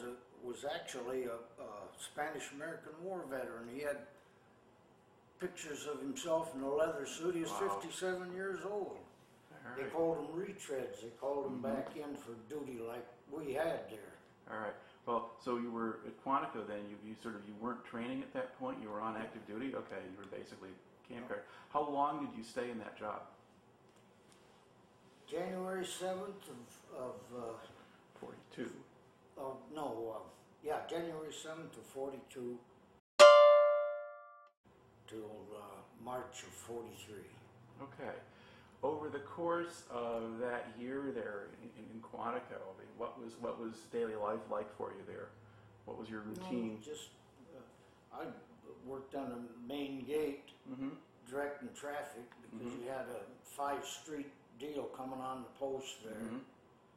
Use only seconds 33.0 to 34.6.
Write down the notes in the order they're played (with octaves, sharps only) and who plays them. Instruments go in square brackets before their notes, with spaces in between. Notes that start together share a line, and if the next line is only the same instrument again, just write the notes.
[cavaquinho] D5 F5 C6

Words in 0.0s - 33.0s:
a was actually a, a Spanish American War veteran. He had pictures of himself in a leather suit. He was Wow. 57 years old. All They called them retreads. They called them Mhm. back in for duty like we had there. All right. Well, so you were at Quantico then. You, you sort of you weren't training at that point. You were on active duty. Okay, you were basically camp guard. How long did you stay in that job? January 7th of, of, uh, Forty-two. Oh, no, uh, yeah, January 7th to 42